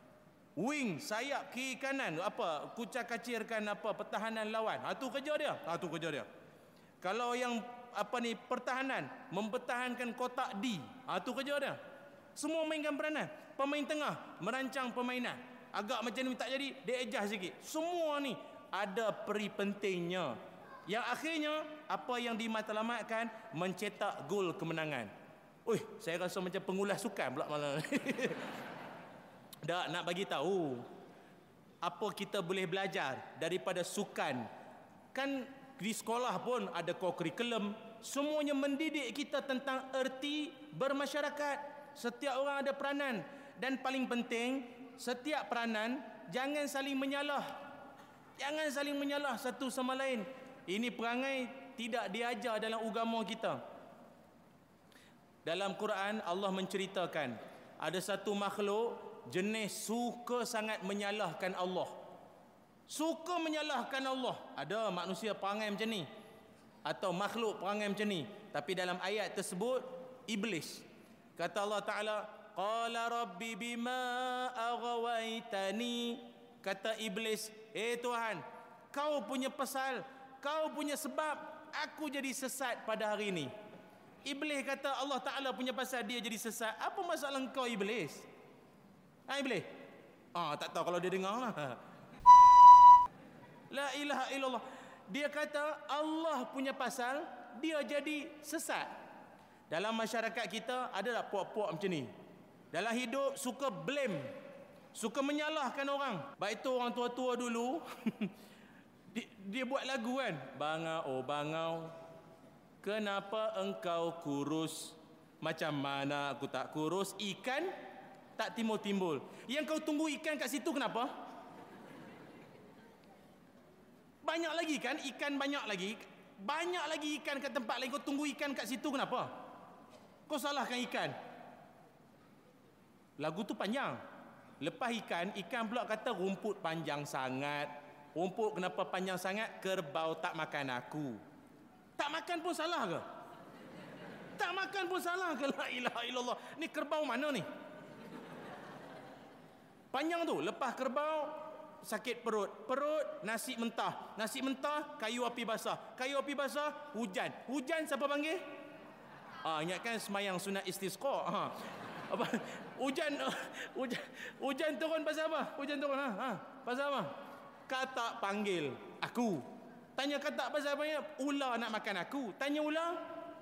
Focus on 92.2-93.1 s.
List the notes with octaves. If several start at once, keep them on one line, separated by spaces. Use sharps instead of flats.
B5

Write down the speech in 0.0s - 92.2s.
Wing, sayap kiri kanan apa? Kucak-kacirkan apa pertahanan lawan. Ha tu kerja dia. Ha tu kerja dia. Kalau yang apa ni pertahanan mempertahankan kotak D. Ha tu kerja dia. Semua mainkan peranan. Pemain tengah merancang permainan. Agak macam ni tak jadi dia adjust sikit. Semua ni ada peri pentingnya. Yang akhirnya apa yang dimatlamatkan mencetak gol kemenangan. Oi, saya rasa macam pengulas sukan pula malam ni. Nak bagi tahu apa kita boleh belajar daripada sukan. Kan di sekolah pun ada co-curriculum, semuanya mendidik kita tentang erti bermasyarakat. Setiap orang ada peranan dan paling penting setiap peranan jangan saling menyalah. Jangan saling menyalah satu sama lain. Ini perangai tidak diajar dalam agama kita. Dalam Quran Allah menceritakan ada satu makhluk jenis suka sangat menyalahkan Allah. Suka menyalahkan Allah. Ada manusia perangai macam ni. Atau makhluk perangai macam ni. Tapi dalam ayat tersebut iblis. Kata Allah taala qala rabbi bima aghwaytani? Kata iblis eh tuhan kau punya pasal kau punya sebab aku jadi sesat pada hari ini. Iblis kata Allah taala punya pasal dia jadi sesat. Apa masalah kau iblis? Ha iblis. Ah tak tahu kalau dia dengar lah